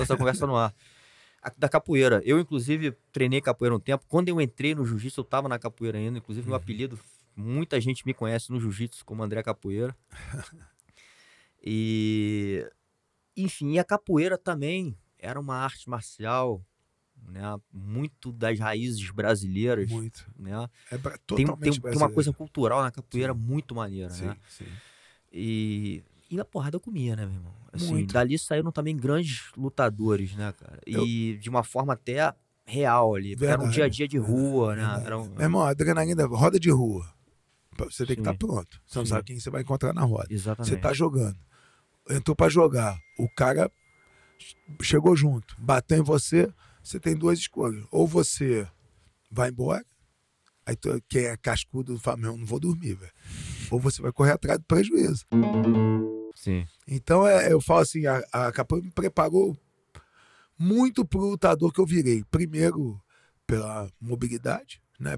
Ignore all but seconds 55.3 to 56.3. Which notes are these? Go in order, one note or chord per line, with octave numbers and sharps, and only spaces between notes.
A#2
G#3
A2
A#2
A2